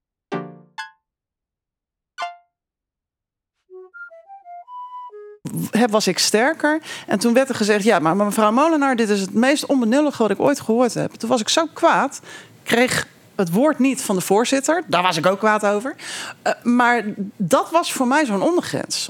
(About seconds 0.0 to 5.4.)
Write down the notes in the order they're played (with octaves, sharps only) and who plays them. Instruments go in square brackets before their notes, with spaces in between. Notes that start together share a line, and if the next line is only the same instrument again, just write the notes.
[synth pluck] D3 F3 A#3 D4 F#4 G4
A5 C6 F#6 G#6
F5 A5 C6 D6 F#6
[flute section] F#4
F6
E5
G5
F5
B5
G#4